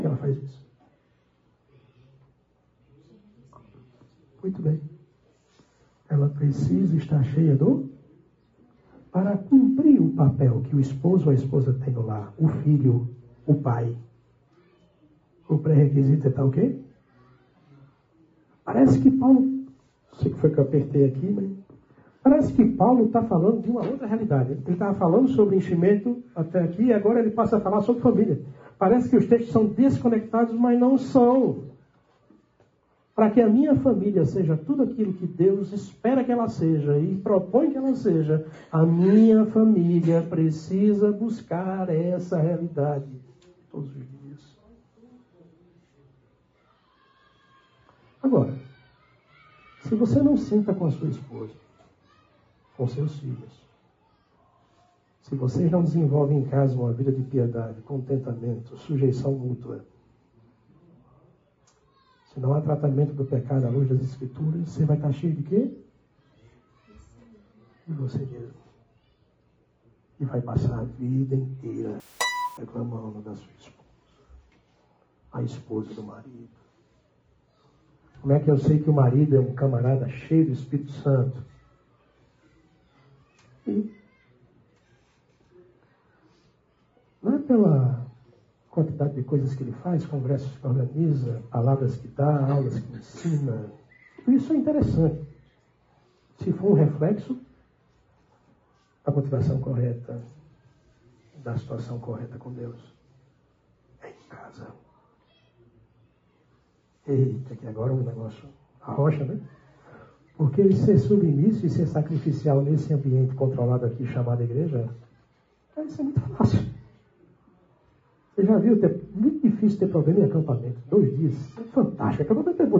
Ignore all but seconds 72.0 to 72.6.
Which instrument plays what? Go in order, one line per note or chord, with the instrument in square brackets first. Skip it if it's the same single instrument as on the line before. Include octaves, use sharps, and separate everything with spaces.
[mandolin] B5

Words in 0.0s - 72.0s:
ela faz isso? Muito bem. Ela precisa estar cheia do. Para cumprir o papel que o esposo ou a esposa tem lá, o filho, o pai. O pré-requisito é tal o quê? Parece que Paulo. Sei que foi que eu apertei aqui, mas. Parece que Paulo está falando de uma outra realidade. Ele estava falando sobre enchimento até aqui e agora ele passa a falar sobre família. Parece que os textos são desconectados, mas não são. Para que a minha família seja tudo aquilo que Deus espera que ela seja e propõe que ela seja, a minha família precisa buscar essa realidade todos os dias. Agora, se você não senta com a sua esposa, com seus filhos, se vocês não desenvolvem em casa uma vida de piedade, contentamento, sujeição mútua, se não há tratamento do pecado à luz das Escrituras, você vai estar cheio de quê? De você mesmo. E vai passar a vida inteira